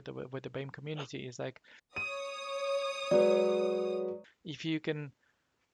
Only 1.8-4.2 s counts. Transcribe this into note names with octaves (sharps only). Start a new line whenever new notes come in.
C#5 D#6 D#7
F#3 G#3 B4 D5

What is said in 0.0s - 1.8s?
the with the BAME community is like